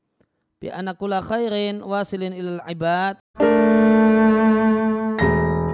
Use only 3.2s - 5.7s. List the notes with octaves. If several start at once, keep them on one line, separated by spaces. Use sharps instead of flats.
A3 D4 A#4
E1 A#6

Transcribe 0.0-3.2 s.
Bi anakula khairin wasilin ilal ibad.